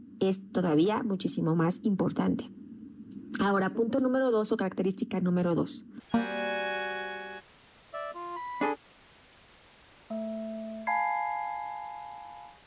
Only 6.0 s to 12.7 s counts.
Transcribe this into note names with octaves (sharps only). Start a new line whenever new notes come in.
G3 A#3 C4 F#4 G#5
D5 E5
F4
B5
D4 G#4 A4
A3 E5
F5 G#5 A5 B5 G#6 C7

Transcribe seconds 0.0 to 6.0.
es todavía muchísimo más importante. Ahora, punto número dos o característica número dos